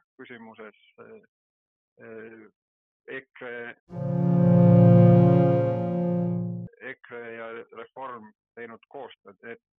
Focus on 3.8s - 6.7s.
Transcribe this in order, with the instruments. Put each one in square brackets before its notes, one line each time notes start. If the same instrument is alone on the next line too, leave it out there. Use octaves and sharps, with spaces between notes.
[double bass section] A#2 C#3 F3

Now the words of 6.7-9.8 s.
EKRE ja Reform teinud koostööd, et